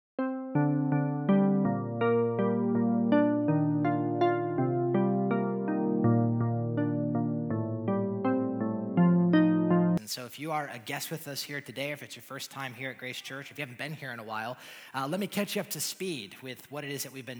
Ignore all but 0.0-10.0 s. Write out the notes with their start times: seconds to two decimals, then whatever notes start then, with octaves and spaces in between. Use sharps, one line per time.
0.19 C4
0.55 D3
0.92 D3
1.29 G3
1.65 A#2
2.01 A#3
2.39 G3
2.75 A#2
3.12 D4
3.48 D#3
3.85 F4
4.21 F4
4.58 C3
4.94 G3
5.31 A#3
5.68 D#3
6.04 A#2
6.41 A#2
6.77 D4
7.15 A#2
7.51 A2
7.88 G3
8.25 C4
8.61 A2
8.97 F3
9.33 D#4
9.70 F3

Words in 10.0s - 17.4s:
And so, if you are a guest with us here today, if it's your first time here at Grace Church, if you haven't been here in a while, uh, let me catch you up to speed with what it is that we've been